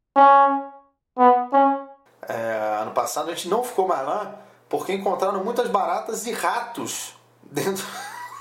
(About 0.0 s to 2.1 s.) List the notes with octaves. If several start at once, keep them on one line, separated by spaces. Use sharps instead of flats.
C#4
B3
C#4